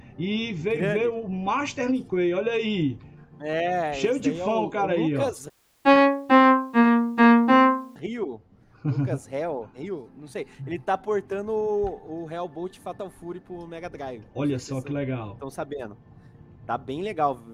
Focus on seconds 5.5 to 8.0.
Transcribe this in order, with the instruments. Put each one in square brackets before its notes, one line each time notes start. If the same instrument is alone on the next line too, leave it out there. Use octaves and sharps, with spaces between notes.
[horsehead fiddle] C#4
C4
A#3
A#3
C4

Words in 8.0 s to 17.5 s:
Rio. Lucas Hell, Rio, não sei. Ele tá portando o, o Hellbolt Fatal Fury pro Mega Drive. Olha só que legal. Estão sabendo. Tá bem legal.